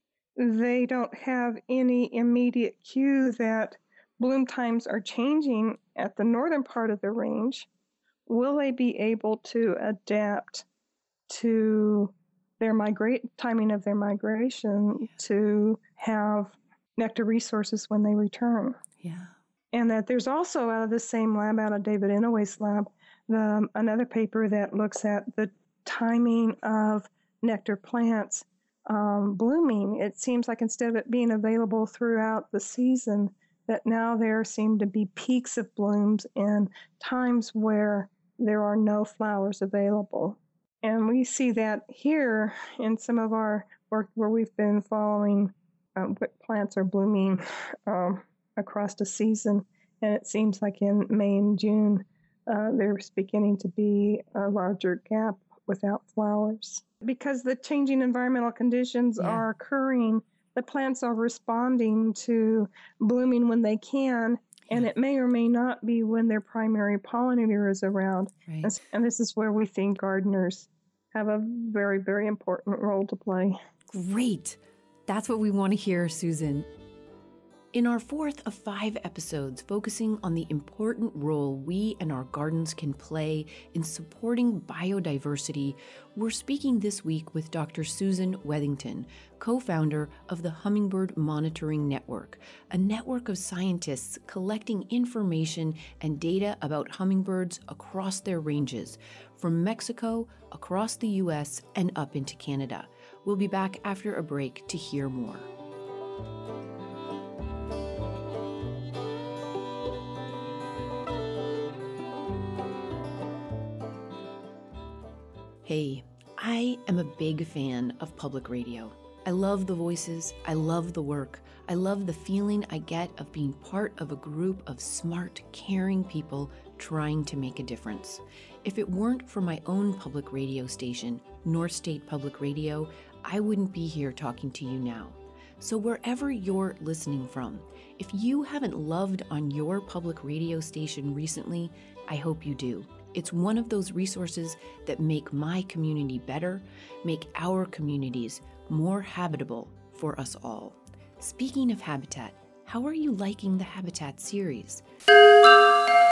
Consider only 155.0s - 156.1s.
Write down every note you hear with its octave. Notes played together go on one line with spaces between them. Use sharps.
G#4 F5 G6 G#6
D6 E6 G6 F7
F5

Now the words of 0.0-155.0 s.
they don't have any immediate cue that bloom times are changing at the northern part of the range, will they be able to adapt to their migrate timing of their migration to have nectar resources when they return? Yeah. And that there's also out of the same lab, out of David Inouye's lab, the, another paper that looks at the timing of nectar plants um, blooming. It seems like instead of it being available throughout the season, that now there seem to be peaks of blooms and times where there are no flowers available. And we see that here in some of our work where we've been following um, what plants are blooming um, across the season. And it seems like in May and June, uh, there's beginning to be a larger gap without flowers. Because the changing environmental conditions yeah. are occurring, the plants are responding to blooming when they can, and it may or may not be when their primary pollinator is around. Right. And, and this is where we think gardeners have a very, very important role to play. Great. That's what we want to hear, Susan. In our fourth of five episodes focusing on the important role we and our gardens can play in supporting biodiversity, we're speaking this week with Dr. Susan Wethington, co founder of the Hummingbird Monitoring Network, a network of scientists collecting information and data about hummingbirds across their ranges, from Mexico, across the U.S., and up into Canada. We'll be back after a break to hear more. Hey, I am a big fan of public radio. I love the voices, I love the work, I love the feeling I get of being part of a group of smart, caring people trying to make a difference. If it weren't for my own public radio station, North State Public Radio, I wouldn't be here talking to you now. So, wherever you're listening from, if you haven't loved on your public radio station recently, I hope you do. It's one of those resources that make my community better, make our communities more habitable for us all. Speaking of habitat, how are you liking the Habitat series?